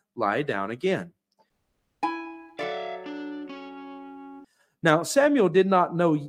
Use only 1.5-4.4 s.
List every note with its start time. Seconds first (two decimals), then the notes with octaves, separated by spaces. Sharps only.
2.03 E4 G#5
2.59 F#3 A4 D5 E5 F5
3.06 D4
3.49 C#4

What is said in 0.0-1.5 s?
lie down again.